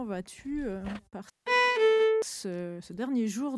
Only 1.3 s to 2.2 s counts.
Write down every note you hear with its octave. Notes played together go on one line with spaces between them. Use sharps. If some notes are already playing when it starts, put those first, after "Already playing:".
B4
A4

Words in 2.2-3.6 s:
ce, ce dernier jour